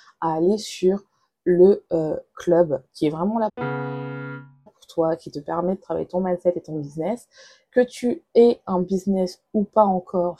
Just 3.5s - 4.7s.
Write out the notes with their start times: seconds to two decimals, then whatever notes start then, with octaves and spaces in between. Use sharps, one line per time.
3.57 C#3 B3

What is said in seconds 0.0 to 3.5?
à aller sur le euh, club qui est vraiment là